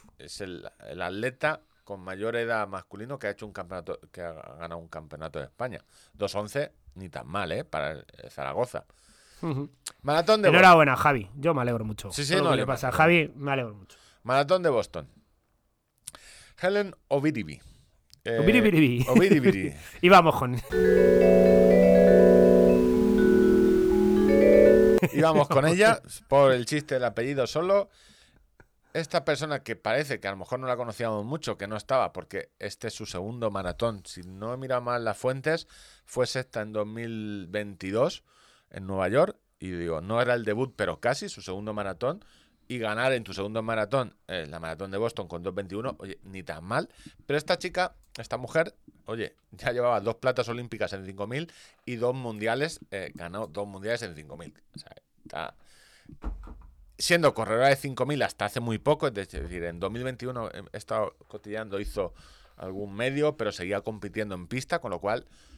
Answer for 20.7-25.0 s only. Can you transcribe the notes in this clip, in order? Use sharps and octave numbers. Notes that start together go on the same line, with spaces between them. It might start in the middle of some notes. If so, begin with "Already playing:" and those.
F#3 F#4 A4
G#4 B4
B3 A4 C#5
F#3 C#5 E5
B3 A4 C#5
F#3 B4 D5
C#5 E5
F#3 G#4 B4
F#4 A4
B3
B3
B3
G#3
E4 F#4
E4
F#4
G#3
D4 G#4
A4 C#5
G#3 B4 D5
A4 C#5
B3 F#4 A4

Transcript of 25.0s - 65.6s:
Íbamos con ella por el chiste del apellido solo. Esta persona que parece que a lo mejor no la conocíamos mucho, que no estaba, porque este es su segundo maratón. Si no he mirado mal las fuentes, fue sexta en 2022 en Nueva York. Y digo, no era el debut, pero casi su segundo maratón. Y ganar en tu segundo maratón, eh, la maratón de Boston con 2.21, oye, ni tan mal. Pero esta chica, esta mujer, oye, ya llevaba dos platas olímpicas en 5.000 y dos mundiales, eh, ganó dos mundiales en 5.000. O sea, está siendo corredora de 5.000 hasta hace muy poco, es decir, en 2021 he estado cotillando, hizo algún medio, pero seguía compitiendo en pista, con lo cual